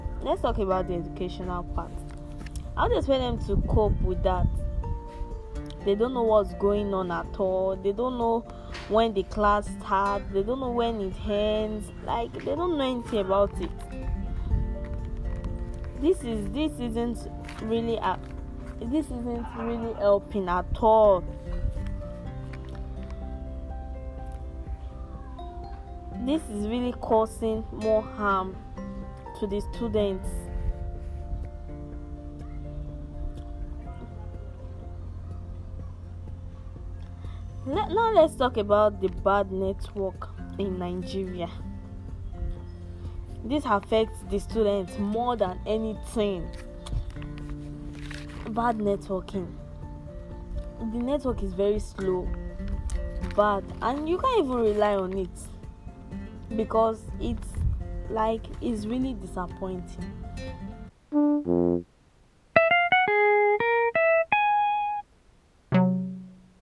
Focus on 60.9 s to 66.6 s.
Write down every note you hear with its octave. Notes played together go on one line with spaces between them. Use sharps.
D4
F2
E5
F5
F#5
G#4
A#4
E5
G#5
C3 F#3